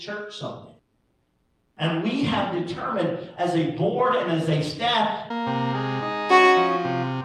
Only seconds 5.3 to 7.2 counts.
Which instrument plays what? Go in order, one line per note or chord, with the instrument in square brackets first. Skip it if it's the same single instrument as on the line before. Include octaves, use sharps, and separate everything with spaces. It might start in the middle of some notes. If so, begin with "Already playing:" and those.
Already playing: [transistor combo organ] A#3
C3
G#3
D#4
[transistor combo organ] C#4 [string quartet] F#4
[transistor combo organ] F3
C3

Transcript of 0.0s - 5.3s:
church something? And we have determined as a board and as a staff